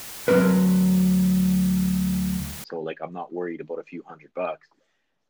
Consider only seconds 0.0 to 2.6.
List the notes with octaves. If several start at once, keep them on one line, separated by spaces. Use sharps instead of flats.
D2 F#3 B3 C4 A#4 B4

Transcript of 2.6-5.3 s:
So like i'm not worried about a few hundred bucks